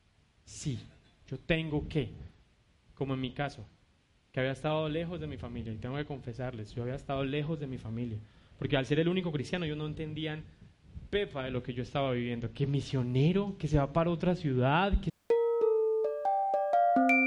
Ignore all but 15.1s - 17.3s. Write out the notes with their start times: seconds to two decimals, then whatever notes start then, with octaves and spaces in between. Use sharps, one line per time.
15.30 A#4
15.61 A4
16.04 D5
16.25 G5
16.54 D5
16.73 F5
16.96 C4
17.09 D7